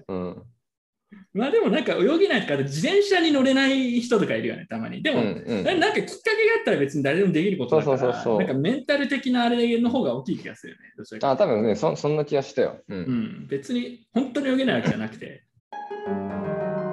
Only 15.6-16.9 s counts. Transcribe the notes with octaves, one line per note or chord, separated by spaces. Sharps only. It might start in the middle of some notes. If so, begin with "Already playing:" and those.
G#5
G#4
G2
F2
D#3
F#3
C6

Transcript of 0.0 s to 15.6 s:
うん。まあでもなんか泳げないとか、自転車に乗れない人とかいるよね、たまに。でも、うんうんななんかきっかけがあったら別に誰でもできることだから、そうそうそうそうなんかメンタル的なあれの方が大きい気がするよね。どちらかあ、多分ね、そそんな気がしたよ。う。うんん、別に本当に泳げないわけじゃなくて